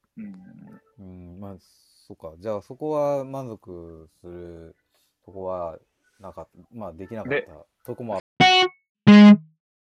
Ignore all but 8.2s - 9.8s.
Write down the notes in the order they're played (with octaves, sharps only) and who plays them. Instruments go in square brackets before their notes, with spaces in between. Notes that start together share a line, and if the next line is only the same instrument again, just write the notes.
[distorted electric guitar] F#4
G#3